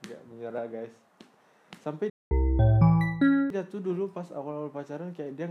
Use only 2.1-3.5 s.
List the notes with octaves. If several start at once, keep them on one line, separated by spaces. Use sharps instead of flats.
C2
A2
E3
B6
C#4